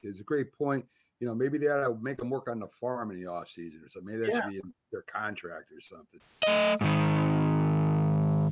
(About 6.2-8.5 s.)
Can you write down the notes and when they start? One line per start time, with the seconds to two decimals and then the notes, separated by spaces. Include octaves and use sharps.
6.43 A3 D#5
6.81 G#2 D#3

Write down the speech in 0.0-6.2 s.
It's a great point. You know, maybe they ought to make them work on the farm in the off season or something. Maybe that yeah. should be in their contract or something.